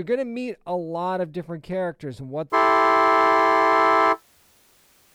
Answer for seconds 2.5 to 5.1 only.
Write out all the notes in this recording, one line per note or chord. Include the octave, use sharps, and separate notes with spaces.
E4 G4 A4 C6